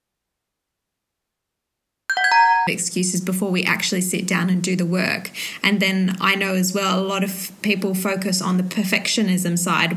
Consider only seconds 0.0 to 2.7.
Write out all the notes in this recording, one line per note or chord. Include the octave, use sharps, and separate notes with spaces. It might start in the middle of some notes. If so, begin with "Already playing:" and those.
G6
F#5
G#6
A#5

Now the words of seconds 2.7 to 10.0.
excuses before we actually sit down and do the work. And then I know as well, a lot of people focus on the perfectionism side